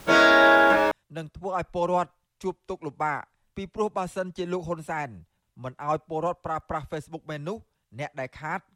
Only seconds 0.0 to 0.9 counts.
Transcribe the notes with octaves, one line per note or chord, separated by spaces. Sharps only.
G#3 B3 C#4 E4 A#4 C#5
G#2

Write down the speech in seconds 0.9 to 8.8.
នឹងធ្វើឲ្យពលរដ្ឋជួបទុក្ខលំបាកពីព្រោះបើសិនជាលោកហ៊ុនសែន មិនឲ្យពលរដ្ឋប្រើប្រាស់ Facebook មែននោះ អ្នកដែលខាត